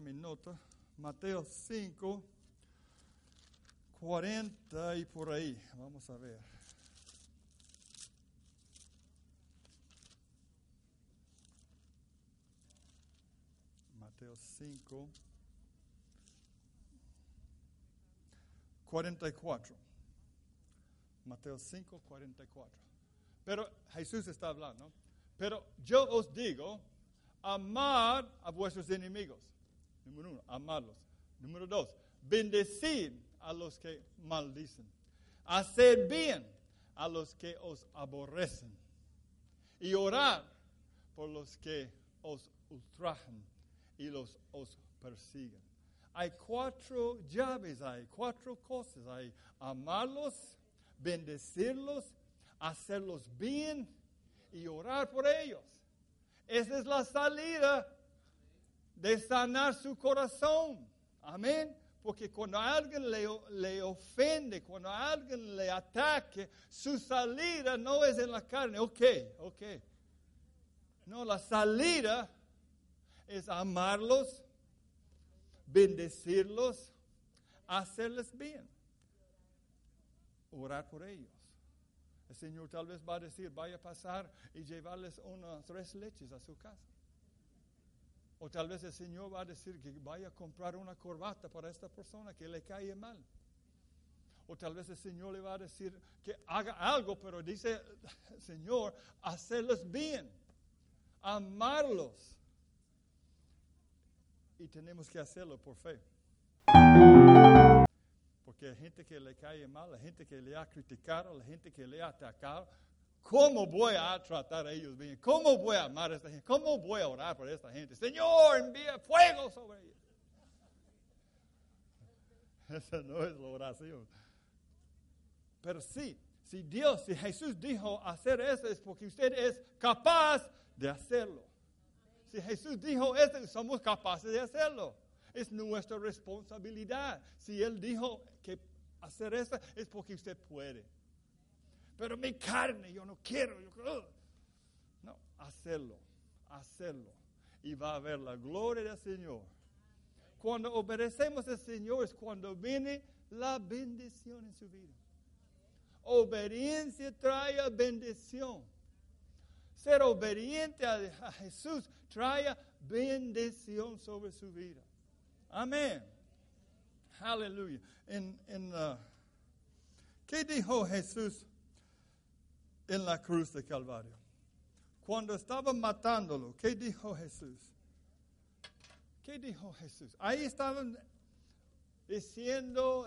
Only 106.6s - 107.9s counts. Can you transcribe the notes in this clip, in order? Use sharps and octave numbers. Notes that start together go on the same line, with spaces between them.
G#5
E2 G5
F3
F#5
C3
G5
A3 F#5
G5
C2 F#5